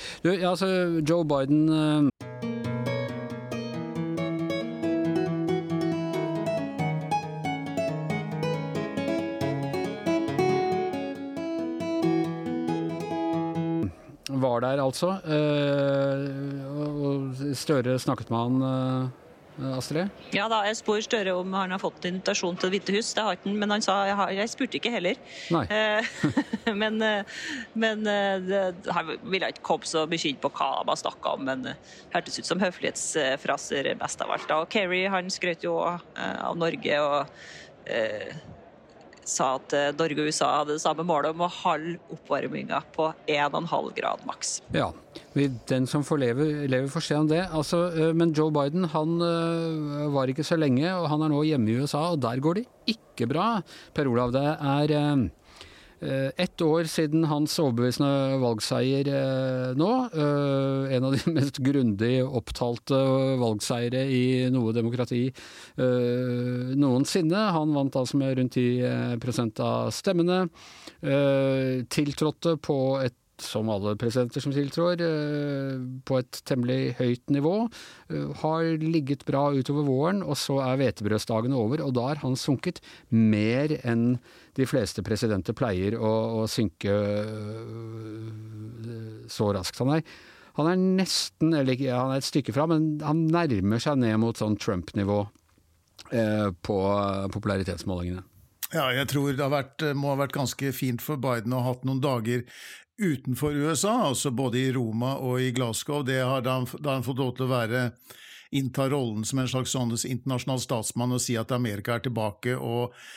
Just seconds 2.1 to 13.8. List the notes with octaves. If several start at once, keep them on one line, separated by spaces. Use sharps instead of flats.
B2
A#3
B2
A#3 C#5
B2
B2
A#3 D#5
E3
E3
E3 C#5
E3
C#5
A#3
E4 B4
E3
F#4
E3
E3 F#4
E3
F#4
E4
D#3 F#4
G#3
E5
C#4
D#3 F#5
D#3
G#5
D#3
C#4 F#5
C#4
E5
D#3
G#3 F#5
D#3
B4
C#4
G#3 E4
C#4
E4
C#4
C#3 E4
C#4
F#4
G#3
C#4 E4
C#3
F#4
G#3
G#3
C#4
C#4
E4
B3
E4
E3 F#4
E3
B3
E3 G#4
E4
G#4
E4
E3
E3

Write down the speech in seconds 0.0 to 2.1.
Du, ja, altså, Joe Biden